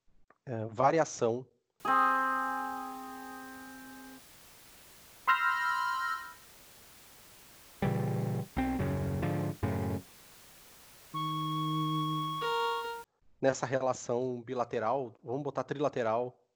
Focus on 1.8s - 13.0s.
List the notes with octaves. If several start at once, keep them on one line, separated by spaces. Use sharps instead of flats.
C4 G#4
B5 C6 E6 F6 G6 A#6
A#2 C#3 E3 G3
B1 C4
D#1 F#2 C#3
G#2 D3 F3
F#2 A2 C#3
D#3 C#6
A#4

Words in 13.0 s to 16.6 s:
nessa relação bilateral, vamos botar trilateral